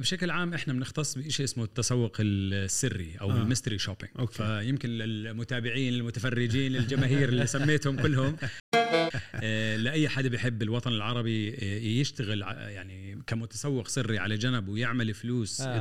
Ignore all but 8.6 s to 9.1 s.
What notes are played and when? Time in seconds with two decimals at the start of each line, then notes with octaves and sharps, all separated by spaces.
8.73 A#3
8.92 E3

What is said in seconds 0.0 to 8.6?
بشكل عام إحنا بنختص بشيء اسمه التسوق السري أو آه. ال mystery shopping okay. فيمكن المتابعين المتفرجين الجماهير اللي سميتهم كلهم